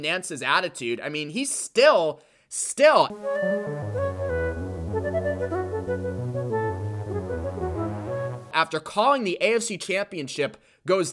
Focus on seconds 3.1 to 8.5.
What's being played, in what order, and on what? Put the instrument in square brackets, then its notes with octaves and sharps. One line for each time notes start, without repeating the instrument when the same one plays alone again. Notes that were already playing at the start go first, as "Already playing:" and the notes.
Already playing: [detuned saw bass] G#3
[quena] C#5
D5
[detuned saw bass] F#3
G#3
D3
G#2
[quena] B4
[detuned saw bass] F#2 [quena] C#5
[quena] C#5
[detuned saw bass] E2 [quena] B4
[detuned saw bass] E2
F#2
E2
G#2
[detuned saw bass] F#2 [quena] A4
[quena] D5
E5
D5
B4
E4
F#4
A4
[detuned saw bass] F#2 [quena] B4
[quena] B4
[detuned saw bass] B2
[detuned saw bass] B2 [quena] C#5
[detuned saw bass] A2 [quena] A4
[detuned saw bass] F#2
G#2
G#2
[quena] F#4
[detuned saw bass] F#2 [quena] G#4
[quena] B4
[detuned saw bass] E2
[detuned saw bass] F#2 [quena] C#5
[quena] G#4
[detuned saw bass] E2 [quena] F#4
[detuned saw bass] G#2 [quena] E4
[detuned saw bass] B2 [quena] C#5